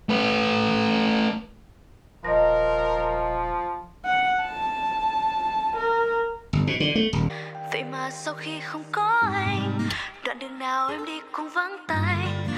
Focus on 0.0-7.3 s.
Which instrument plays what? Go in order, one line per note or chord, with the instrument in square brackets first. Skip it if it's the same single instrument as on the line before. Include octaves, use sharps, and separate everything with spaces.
[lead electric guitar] A3 B4
[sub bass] D#1 [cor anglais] F3 [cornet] A#4 [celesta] D#5 A#6
[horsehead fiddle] F#5
A5
A#4
[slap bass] G1
B2
D3
A3
D#1